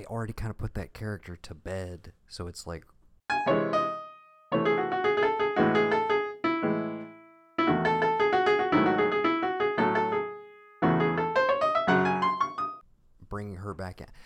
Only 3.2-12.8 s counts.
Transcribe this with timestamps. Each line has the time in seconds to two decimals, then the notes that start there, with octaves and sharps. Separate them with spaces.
3.30 G#5
3.46 C3 E3 G#3 C#5
3.73 D#5
4.52 C3 E3 A3 C#5
4.65 G#4
4.78 F#4
4.92 F#4
5.04 G#4
5.17 G#4
5.23 A4
5.39 G#4
5.56 A2 E3 G#3 F#4
5.75 G#4
5.91 A4
6.10 G#4
6.44 E4
6.62 A2 E3 G#3
7.58 E4
7.67 E2 D#3 A3 F#4
7.85 A4
8.02 A4
8.20 G#4
8.33 F#4
8.46 G#4
8.59 F#4
8.72 G#2 D#3 F#3 A3 E4
8.86 F#4
8.98 G#4
9.12 G#4
9.24 E4
9.43 F#4
9.60 G#4
9.78 A2 F#3 A3 A4
9.95 A4
10.12 G#4
10.82 E2 C#3 E3 A3 F#4
11.00 G#4
11.17 A4
11.36 C5
11.49 C#5
11.61 D#5
11.75 E5
11.87 F#2 C#3 F#3 F#5
12.05 G#5
12.22 C6
12.40 C#6
12.58 D#6